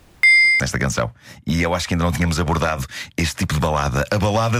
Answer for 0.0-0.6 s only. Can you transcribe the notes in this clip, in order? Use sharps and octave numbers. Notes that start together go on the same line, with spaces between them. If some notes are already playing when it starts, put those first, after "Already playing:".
C7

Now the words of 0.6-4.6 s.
nesta canção. E eu acho que ainda não tínhamos abordado este tipo de balada. A balada